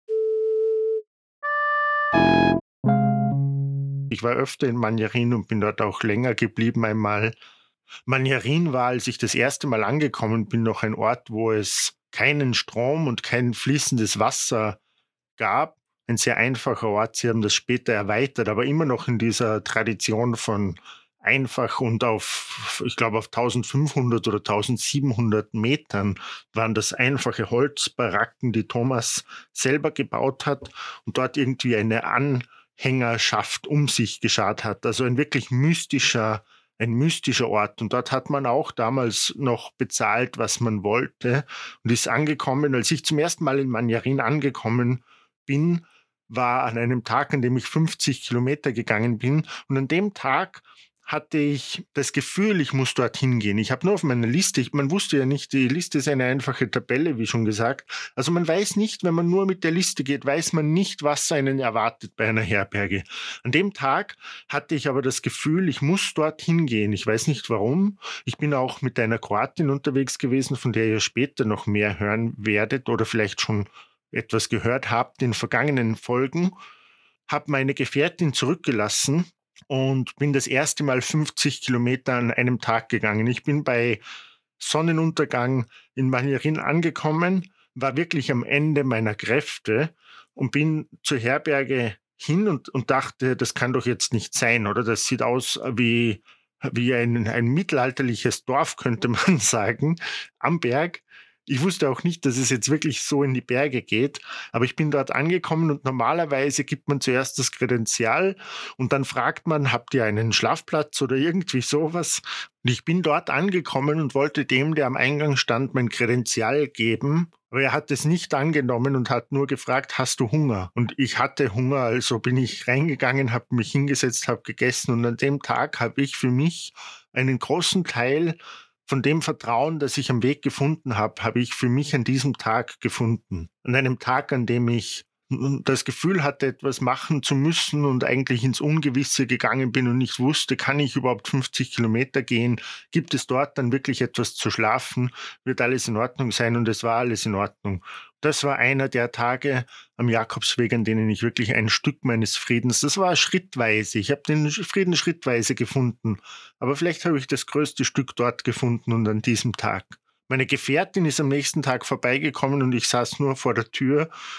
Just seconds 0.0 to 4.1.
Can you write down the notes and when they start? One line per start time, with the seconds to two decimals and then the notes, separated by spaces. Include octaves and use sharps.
0.09 A4
1.44 D5
2.13 F1 E4 G#5
2.84 C3 G#3 F5
3.32 C#3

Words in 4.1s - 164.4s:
Ich war öfter in Magnarin und bin dort auch länger geblieben einmal. Magnarin war, als ich das erste Mal angekommen bin, noch ein Ort, wo es keinen Strom und kein fließendes Wasser gab ein sehr einfacher Ort. Sie haben das später erweitert, aber immer noch in dieser Tradition von einfach und auf, ich glaube, auf 1500 oder 1700 Metern waren das einfache Holzbaracken, die Thomas selber gebaut hat und dort irgendwie eine Anhängerschaft um sich geschart hat. Also ein wirklich mystischer, ein mystischer Ort. Und dort hat man auch damals noch bezahlt, was man wollte und ist angekommen. Als ich zum ersten Mal in Manjarin angekommen bin, war an einem Tag, an dem ich 50 Kilometer gegangen bin. Und an dem Tag hatte ich das Gefühl, ich muss dorthin gehen. Ich habe nur auf meiner Liste, ich, man wusste ja nicht, die Liste ist eine einfache Tabelle, wie schon gesagt. Also man weiß nicht, wenn man nur mit der Liste geht, weiß man nicht, was einen erwartet bei einer Herberge. An dem Tag hatte ich aber das Gefühl, ich muss dorthin gehen. Ich weiß nicht warum. Ich bin auch mit einer Kroatin unterwegs gewesen, von der ihr später noch mehr hören werdet oder vielleicht schon etwas gehört habt in vergangenen Folgen, habe meine Gefährtin zurückgelassen und bin das erste Mal 50 Kilometer an einem Tag gegangen. Ich bin bei Sonnenuntergang in Manierin angekommen, war wirklich am Ende meiner Kräfte und bin zur Herberge hin und, und dachte, das kann doch jetzt nicht sein, oder? Das sieht aus wie, wie ein, ein mittelalterliches Dorf, könnte man sagen, am Berg. Ich wusste auch nicht, dass es jetzt wirklich so in die Berge geht, aber ich bin dort angekommen und normalerweise gibt man zuerst das Kredenzial und dann fragt man, habt ihr einen Schlafplatz oder irgendwie sowas? Und ich bin dort angekommen und wollte dem, der am Eingang stand, mein Kredenzial geben, aber er hat es nicht angenommen und hat nur gefragt, hast du Hunger? Und ich hatte Hunger, also bin ich reingegangen, habe mich hingesetzt, habe gegessen und an dem Tag habe ich für mich einen großen Teil von dem Vertrauen, das ich am Weg gefunden habe, habe ich für mich an diesem Tag gefunden. An einem Tag, an dem ich das Gefühl hatte, etwas machen zu müssen und eigentlich ins Ungewisse gegangen bin und nicht wusste, kann ich überhaupt 50 Kilometer gehen? Gibt es dort dann wirklich etwas zu schlafen? Wird alles in Ordnung sein? Und es war alles in Ordnung. Das war einer der Tage am Jakobsweg, an denen ich wirklich ein Stück meines Friedens, das war schrittweise. Ich habe den Frieden schrittweise gefunden. Aber vielleicht habe ich das größte Stück dort gefunden und an diesem Tag. Meine Gefährtin ist am nächsten Tag vorbeigekommen und ich saß nur vor der Tür